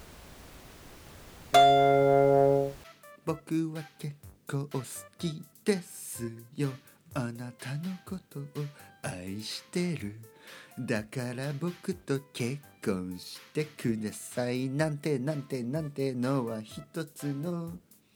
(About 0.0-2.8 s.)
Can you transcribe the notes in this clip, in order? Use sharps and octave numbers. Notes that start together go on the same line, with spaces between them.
C#3 F5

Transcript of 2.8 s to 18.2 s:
僕は結構好きですよ。あなたのことを愛してる。だから僕と結婚してください。なんてなんてなんてのは一つの